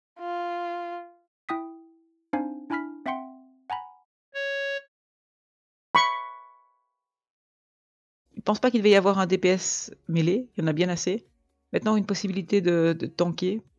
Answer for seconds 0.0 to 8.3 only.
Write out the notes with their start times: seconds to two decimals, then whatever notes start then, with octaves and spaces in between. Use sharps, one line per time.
0.20 F4
1.49 E4 G5 D#6 B6
2.33 C4 D4 D#4 C5 F5 G#5
2.70 D4 E4 G#5 B5 F6 B6
3.06 C4 E5 F#5 G5 C6 C#7
3.70 F#5 G#5 A#5 B5
4.34 C#5
5.95 B5 C#6